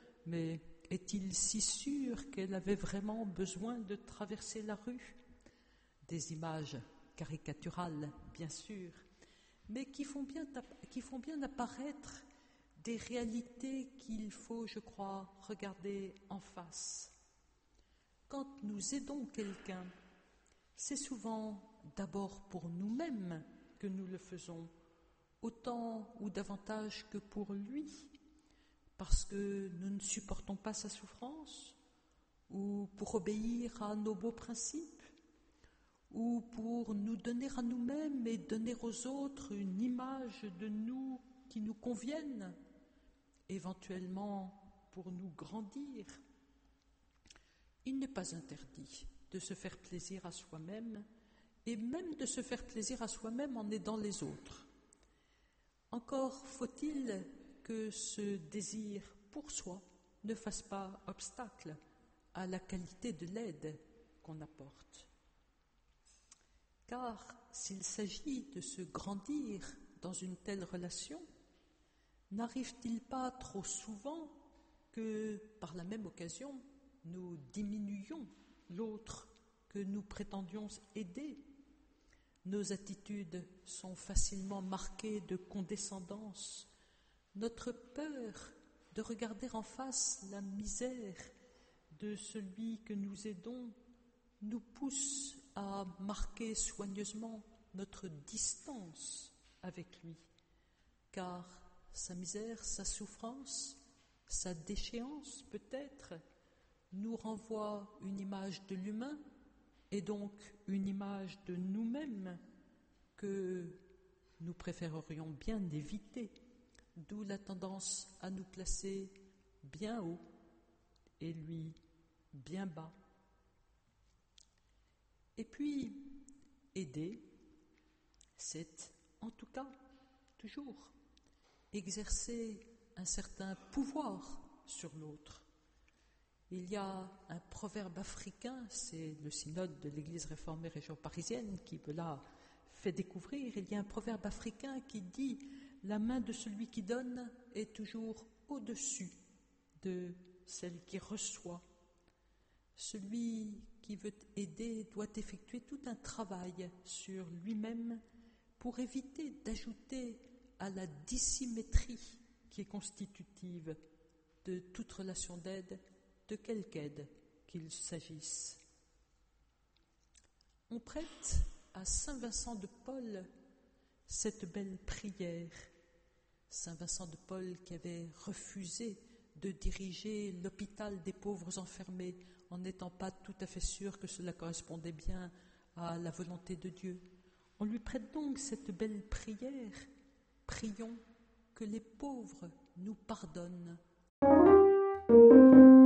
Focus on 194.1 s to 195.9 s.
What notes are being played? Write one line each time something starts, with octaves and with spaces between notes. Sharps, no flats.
C#4
D#4
F4
G4
A#3
C4
C4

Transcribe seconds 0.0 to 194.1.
Mais est-il si sûr qu'elle avait vraiment besoin de traverser la rue? Des images caricaturales, bien sûr, mais qui font bien, qui font bien apparaître des réalités qu'il faut, je crois, regarder en face. Quand nous aidons quelqu'un, c'est souvent d'abord pour nous-mêmes que nous le faisons, autant ou davantage que pour lui, parce que nous ne supportons pas sa souffrance, ou pour obéir à nos beaux principes, ou pour nous donner à nous-mêmes et donner aux autres une image de nous qui nous convienne, éventuellement pour nous grandir. Il n'est pas interdit de se faire plaisir à soi-même et même de se faire plaisir à soi-même en aidant les autres. Encore faut-il que ce désir pour soi ne fasse pas obstacle à la qualité de l'aide qu'on apporte. Car s'il s'agit de se grandir dans une telle relation, n'arrive-t-il pas trop souvent que, par la même occasion, nous diminuions l'autre que nous prétendions aider. Nos attitudes sont facilement marquées de condescendance. Notre peur de regarder en face la misère de celui que nous aidons nous pousse à marquer soigneusement notre distance avec lui, car sa misère, sa souffrance, sa déchéance peut-être, nous renvoie une image de l'humain et donc une image de nous-mêmes que nous préférerions bien éviter, d'où la tendance à nous placer bien haut et lui bien bas. Et puis, aider, c'est en tout cas toujours exercer un certain pouvoir sur l'autre. Il y a un proverbe africain, c'est le synode de l'Église réformée région parisienne qui me l'a fait découvrir. Il y a un proverbe africain qui dit La main de celui qui donne est toujours au-dessus de celle qui reçoit. Celui qui veut aider doit effectuer tout un travail sur lui-même pour éviter d'ajouter à la dissymétrie qui est constitutive de toute relation d'aide de quelque aide qu'il s'agisse. On prête à Saint Vincent de Paul cette belle prière. Saint Vincent de Paul qui avait refusé de diriger l'hôpital des pauvres enfermés en n'étant pas tout à fait sûr que cela correspondait bien à la volonté de Dieu. On lui prête donc cette belle prière. Prions que les pauvres nous pardonnent